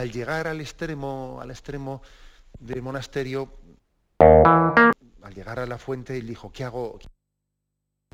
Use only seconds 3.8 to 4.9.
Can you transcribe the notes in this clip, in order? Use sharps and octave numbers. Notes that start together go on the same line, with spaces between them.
D#2
E3
A#3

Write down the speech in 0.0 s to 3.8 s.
al llegar al extremo, al extremo del monasterio,